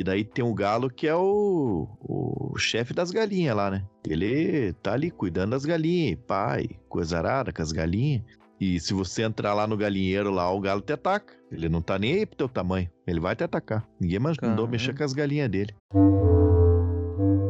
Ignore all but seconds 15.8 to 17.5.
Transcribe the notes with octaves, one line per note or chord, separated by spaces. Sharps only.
G2
F2
G2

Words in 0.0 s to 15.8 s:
daí tem um galo que é o, o chefe das galinhas lá, né? Ele tá ali cuidando das galinhas, pai, coisa arada com as galinhas. E se você entrar lá no galinheiro lá, o galo te ataca. Ele não tá nem aí pro teu tamanho. Ele vai te atacar. Ninguém mandou Caramba. mexer com as galinhas dele.